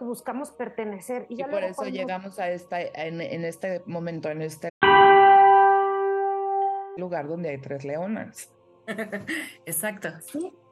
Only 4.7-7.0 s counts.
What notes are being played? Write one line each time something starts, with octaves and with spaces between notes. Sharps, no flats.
G4 B5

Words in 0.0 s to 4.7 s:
buscamos pertenecer. Y, Y ya por eso cuando- llegamos a esta, en, en este momento, en este